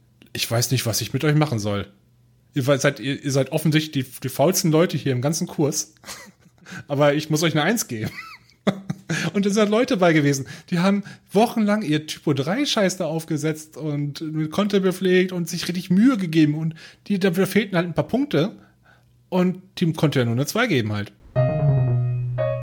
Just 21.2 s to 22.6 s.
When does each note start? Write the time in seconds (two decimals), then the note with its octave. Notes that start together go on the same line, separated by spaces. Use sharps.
21.36 C3 D#5 F5
21.49 D#3
21.59 D3
21.68 C#3
21.77 C3
21.87 B2
22.38 C#5 D#5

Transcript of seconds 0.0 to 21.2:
Ich weiß nicht, was ich mit euch machen soll. Ihr seid, ihr, ihr seid offensichtlich die, die faulsten Leute hier im ganzen Kurs. Aber ich muss euch eine Eins geben. Und es sind Leute bei gewesen, die haben wochenlang ihr Typo 3 Scheiß da aufgesetzt und mit Konto bepflegt und sich richtig Mühe gegeben und die, da fehlten halt ein paar Punkte und Team konnte ja nur eine 2 geben halt.